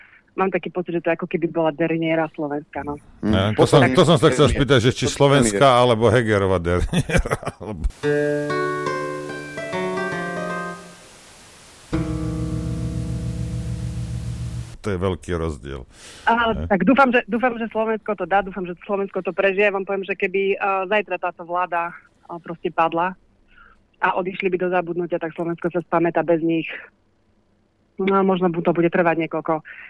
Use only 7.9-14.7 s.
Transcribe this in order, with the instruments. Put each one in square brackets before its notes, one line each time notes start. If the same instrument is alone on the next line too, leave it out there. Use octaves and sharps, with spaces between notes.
[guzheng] D3
F#4
C5
G5
E5
F#3
G4
F3
D#5
C5
[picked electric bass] D#1 B1 D#3 E3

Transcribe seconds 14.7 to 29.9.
to je veľký rozdiel. A, tak dúfam že, dúfam, že Slovensko to dá, dúfam, že Slovensko to prežije. Vám poviem, že keby uh, zajtra táto vláda uh, proste padla a odišli by do zabudnutia, tak Slovensko sa spamätá bez nich. No, možno to bude trvať niekoľko